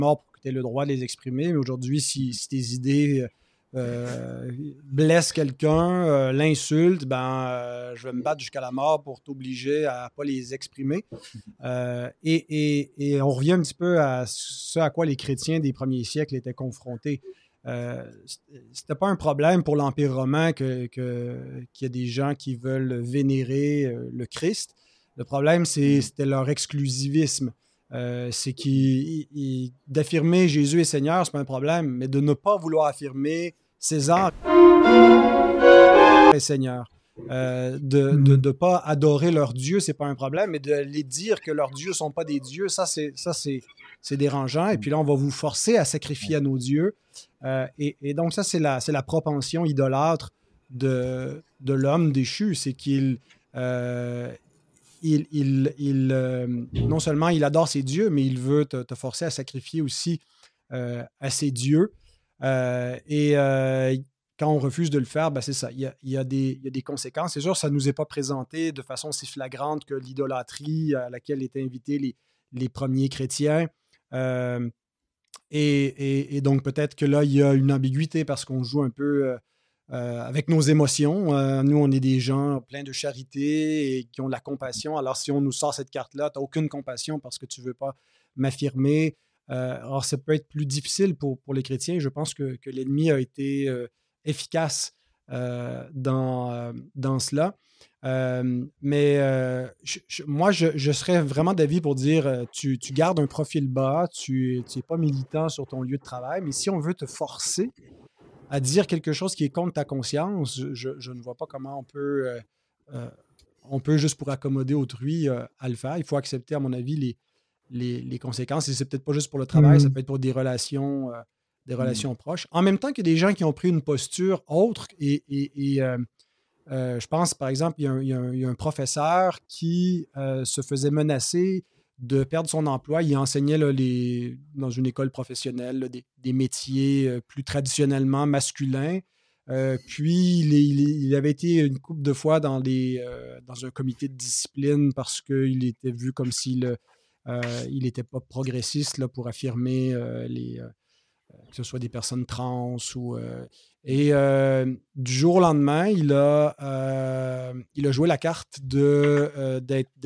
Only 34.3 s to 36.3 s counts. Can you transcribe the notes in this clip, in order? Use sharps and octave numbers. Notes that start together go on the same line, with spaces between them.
D#4 F4
A3 A#3 F4 F#4 B4 F5
C#4
F4 B4 C#5 F#5
D#4 G4 C5 G#5 A5